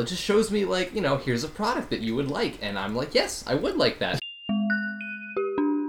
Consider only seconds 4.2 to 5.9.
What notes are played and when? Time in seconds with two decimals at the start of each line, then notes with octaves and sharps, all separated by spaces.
4.22 F7
4.49 G#3
4.70 F#6
5.01 D#7
5.37 G4
5.58 D4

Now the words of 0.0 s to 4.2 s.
It just shows me like you know here's a product that you would like, and I'm like yes, I would like that.